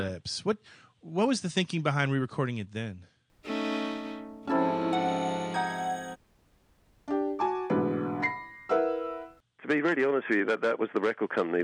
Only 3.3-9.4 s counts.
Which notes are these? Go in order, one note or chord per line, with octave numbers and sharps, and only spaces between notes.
A3 C#4 D#4
G#2 C3 F3 C#4 E4 A4 A5
F#5
D#4 F#5 G#6
D4 G4
F#4 G#5 A5 D6
A1 G#2 B2 D3 B4
B5 A#6 C7
E4 A#4 B4 E5 F#5 E6